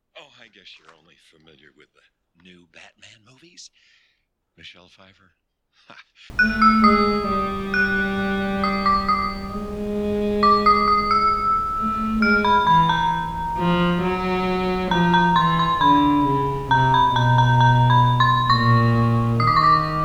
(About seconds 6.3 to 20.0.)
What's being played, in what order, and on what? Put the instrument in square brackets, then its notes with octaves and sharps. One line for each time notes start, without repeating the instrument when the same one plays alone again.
[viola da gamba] A3 [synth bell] F#6
[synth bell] E6
[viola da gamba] G#3 [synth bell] D#6
[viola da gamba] G3
[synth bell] F#6
D#6
D6
D#6
[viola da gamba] G#3
[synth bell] D6
D#6
D#6
E6
[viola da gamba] A3
[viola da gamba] G#3 [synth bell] F6
[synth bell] B5
[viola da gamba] E3 [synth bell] B5
[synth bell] A#5
[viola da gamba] F3
F#3
[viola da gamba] F3 [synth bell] A#5
[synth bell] A#5
[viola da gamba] E3 [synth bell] C6
[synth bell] C6
[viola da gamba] D3 [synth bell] B5
[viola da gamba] C#3
[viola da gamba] C3 [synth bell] A#5
[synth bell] B5
[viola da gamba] B2 [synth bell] A#5
[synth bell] A#5
A#5
B5
C6
[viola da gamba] A#2 [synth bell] C#6
[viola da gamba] D#3 [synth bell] D#6
[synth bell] D6
C#6
D6